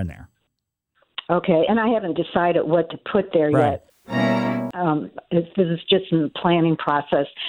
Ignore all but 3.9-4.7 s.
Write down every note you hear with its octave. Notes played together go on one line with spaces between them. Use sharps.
B2 G3 A#3 C#4 E4 A#5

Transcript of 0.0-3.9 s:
in there. Okay, and I haven't decided what to put there Right. yet.